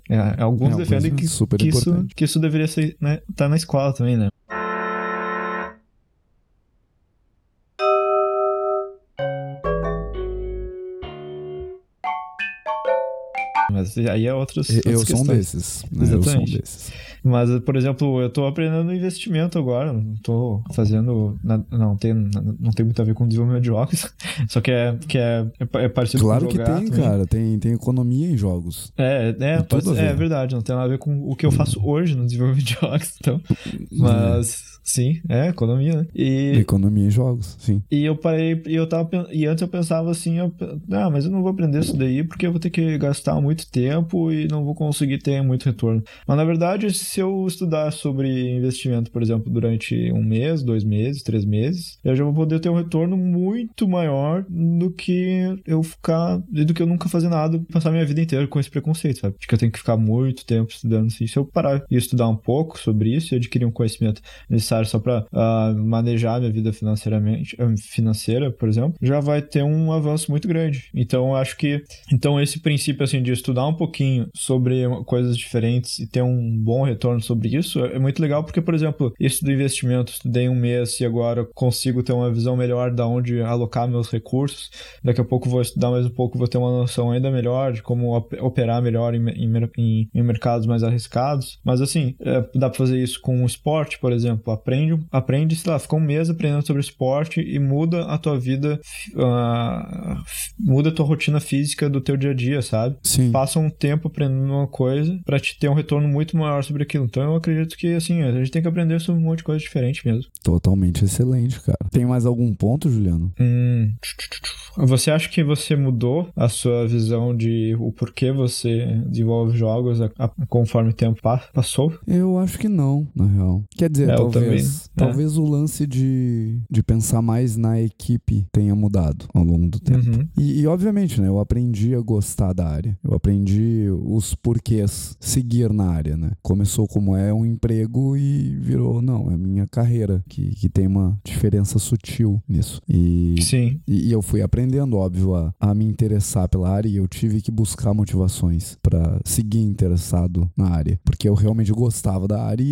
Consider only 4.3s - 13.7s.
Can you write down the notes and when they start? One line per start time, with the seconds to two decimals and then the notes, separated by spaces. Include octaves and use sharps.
4.50 D2 F#3 A3 F4 A4 A#6
7.79 G4 D#5 F#5 D#6 E6
9.19 C#3 C#5 F#5
9.64 G#1 E3 G#4 B4 D5
9.83 C#4 G#4 E5
10.15 F#4 C#5
11.02 D2 F#4 D#5 F5
12.04 F#5 A5 C#6 C#7
12.39 G6 A6 D#7 E7 F#7
12.66 D#5 A5 C#6
12.85 C5 C#5 E5 A5
13.35 G5 D7
13.55 G5 A5 A#5 D6 F#6 G6